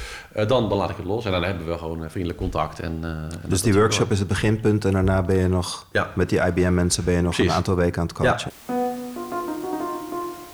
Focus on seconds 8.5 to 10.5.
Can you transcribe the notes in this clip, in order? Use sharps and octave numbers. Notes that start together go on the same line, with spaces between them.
B3
F4
F4
D#4
F#4
D#4
F4
F4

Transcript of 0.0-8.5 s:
uh, dan, dan laat ik het los en dan hebben we gewoon vriendelijk contact. En, uh, dus die workshop is het beginpunt en daarna ben je nog ja. met die IBM mensen ben je nog een aantal weken aan het coachen.